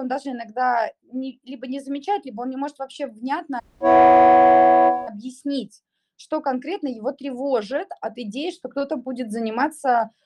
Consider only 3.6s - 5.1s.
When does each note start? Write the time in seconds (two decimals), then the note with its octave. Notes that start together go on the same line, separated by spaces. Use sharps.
3.83 B3 E4 C#5